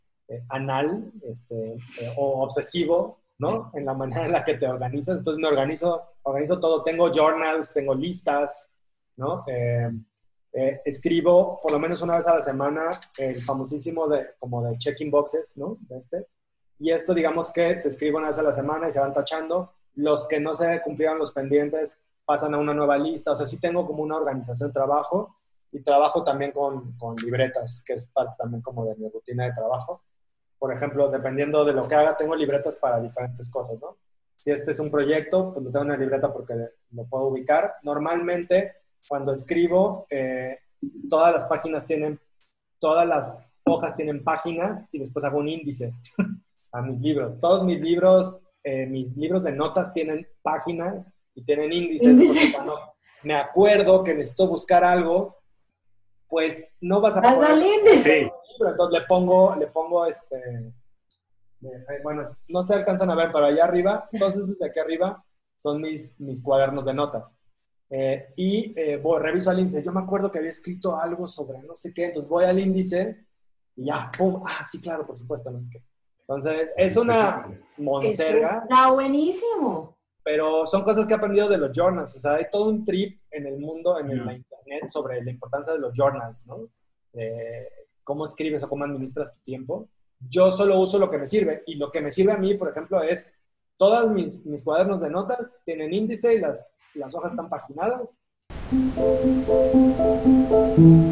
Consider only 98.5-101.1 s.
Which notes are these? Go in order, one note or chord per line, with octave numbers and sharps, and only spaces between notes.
C4
A4 C5 E5
C4
A4 C5 E5
C4
A4 E5
C4
A4 E5
E3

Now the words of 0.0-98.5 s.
eh, anal este, eh, o obsesivo, ¿no? En la manera en la que te organizas. Entonces me organizo, organizo todo. Tengo journals, tengo listas, ¿no? Eh, escribo por lo menos una vez a la semana el famosísimo de, como de checking boxes, ¿no? De este. Y esto, digamos que se escribe una vez a la semana y se van tachando. Los que no se cumplieron los pendientes pasan a una nueva lista. O sea, sí tengo como una organización trabajo y trabajo también con, con libretas, que es parte también como de mi rutina de trabajo. Por ejemplo, dependiendo de lo que haga, tengo libretas para diferentes cosas, ¿no? Si este es un proyecto, pues no tengo una libreta porque lo puedo ubicar. Normalmente cuando escribo, eh, todas las páginas tienen, todas las hojas tienen páginas y después hago un índice a mis libros. Todos mis libros, eh, mis libros de notas tienen páginas y tienen índices. Cuando me acuerdo que necesito buscar algo, pues no vas a poner... índice. Entonces le pongo, le pongo este... Eh, bueno, no se alcanzan a ver, pero allá arriba, entonces desde aquí arriba son mis, mis cuadernos de notas. Eh, y eh, voy, reviso el índice. Yo me acuerdo que había escrito algo sobre no sé qué, entonces voy al índice y ya, ¡pum! Ah, sí, claro, por supuesto. ¿no? Entonces, es una monserga. Está buenísimo. Pero son cosas que he aprendido de los journals. O sea, hay todo un trip en el mundo, en la internet, sobre la importancia de los journals, ¿no? cómo escribes o cómo administras tu tiempo. Yo solo uso lo que me sirve. Y lo que me sirve a mí, por ejemplo, es todos mis, mis cuadernos de notas tienen índice y las las hojas están paginadas